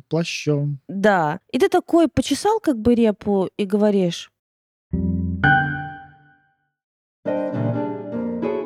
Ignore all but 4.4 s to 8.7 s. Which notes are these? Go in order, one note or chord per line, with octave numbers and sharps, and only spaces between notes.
F2 G3
D3 G5 F#6 G6
G3 D4 C5 D#5 F5 G5
A#2 C#3 E3 G3 D4
G3 D4 G#4
F2 A#3
E4 F#4 G#4 A4 C#5